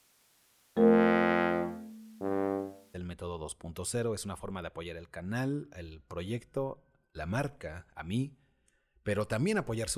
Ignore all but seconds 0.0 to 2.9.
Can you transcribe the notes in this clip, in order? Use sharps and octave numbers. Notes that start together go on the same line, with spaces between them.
F2 A3 A#4
G2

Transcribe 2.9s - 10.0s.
el método 2.0. Es una forma de apoyar el canal, el proyecto, la marca, a mí, pero también apoyarse